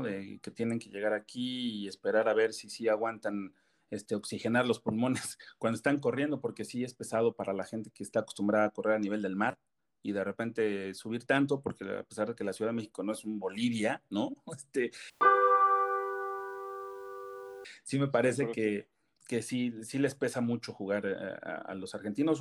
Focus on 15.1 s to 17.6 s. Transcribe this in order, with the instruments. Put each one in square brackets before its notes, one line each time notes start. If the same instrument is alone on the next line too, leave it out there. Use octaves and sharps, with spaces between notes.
[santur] G4 B4 D6